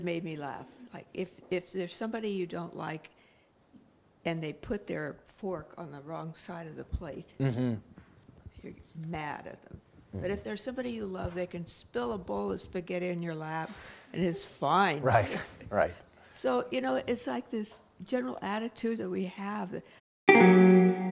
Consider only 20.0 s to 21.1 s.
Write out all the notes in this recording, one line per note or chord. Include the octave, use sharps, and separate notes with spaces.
G4
A#3
F#3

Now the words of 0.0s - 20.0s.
it made me laugh. Like, if, if there's somebody you don't like and they put their fork on the wrong side of the plate, mm-hmm you're mad at them. But if there's somebody you love, they can spill a bowl of spaghetti in your lap, and it's fine. Right, right. so you know, it's like this general attitude that we have. That,